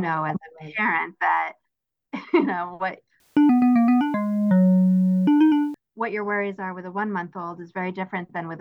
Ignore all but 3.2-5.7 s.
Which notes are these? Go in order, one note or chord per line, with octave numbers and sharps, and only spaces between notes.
D4
B3
B3
A#3
B3
D4
G#3
F#3
D4
D#4
D4